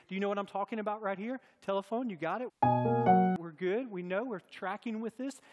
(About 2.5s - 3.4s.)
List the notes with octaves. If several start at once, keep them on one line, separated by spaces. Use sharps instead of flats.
B2 G#5
A#3
F#3 F#5